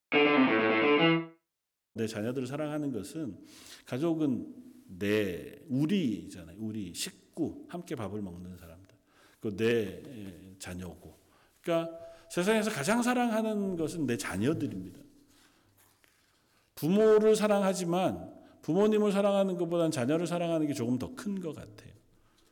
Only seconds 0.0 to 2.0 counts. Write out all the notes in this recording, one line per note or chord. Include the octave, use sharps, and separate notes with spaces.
D3
D3
C3
A2
A2
A2
D3
E3